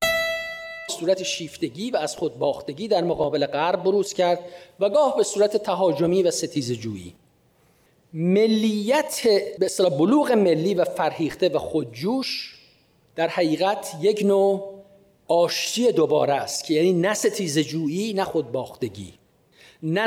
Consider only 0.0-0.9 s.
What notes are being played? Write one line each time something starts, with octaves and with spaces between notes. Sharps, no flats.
E5